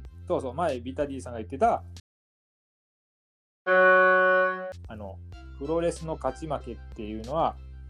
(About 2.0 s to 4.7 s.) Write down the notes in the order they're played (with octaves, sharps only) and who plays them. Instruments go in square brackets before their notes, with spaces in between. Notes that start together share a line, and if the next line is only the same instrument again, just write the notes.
[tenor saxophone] F#3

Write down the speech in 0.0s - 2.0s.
そうそう前ビタディさんが言ってた